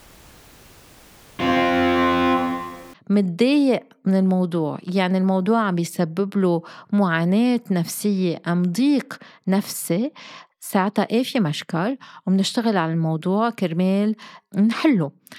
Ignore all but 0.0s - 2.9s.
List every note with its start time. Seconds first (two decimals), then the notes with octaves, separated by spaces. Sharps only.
1.40 C4 F4